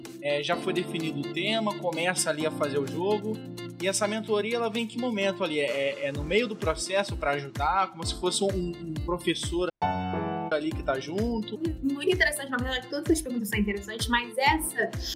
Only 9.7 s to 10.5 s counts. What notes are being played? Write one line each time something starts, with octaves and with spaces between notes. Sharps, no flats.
F#2 F#5 A5
E3 G#3